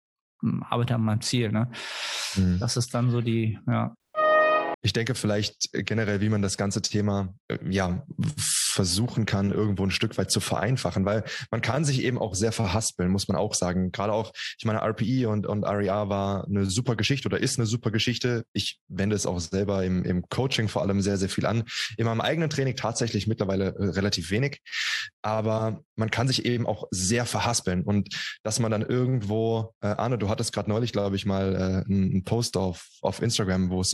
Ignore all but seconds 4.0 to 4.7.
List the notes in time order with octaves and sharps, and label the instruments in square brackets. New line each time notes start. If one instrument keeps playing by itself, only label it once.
[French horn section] D#2 C#3 E3 D#5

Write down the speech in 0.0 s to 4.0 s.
hm, arbeite an meinem Ziel, ne. Mhm. Das ist dann so die, ja.